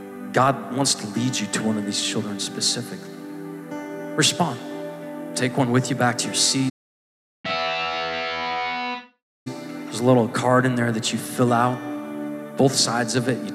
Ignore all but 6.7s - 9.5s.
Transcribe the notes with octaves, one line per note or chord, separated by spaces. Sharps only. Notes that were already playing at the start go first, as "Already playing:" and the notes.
B3 E5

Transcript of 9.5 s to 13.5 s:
There's a little card in there that you fill out, both sides of it, you